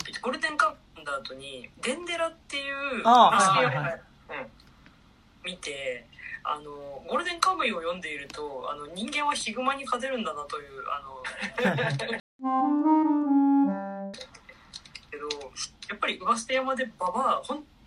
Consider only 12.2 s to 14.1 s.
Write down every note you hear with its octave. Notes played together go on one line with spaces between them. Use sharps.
C4
D4
D#4
D4
C#4
G3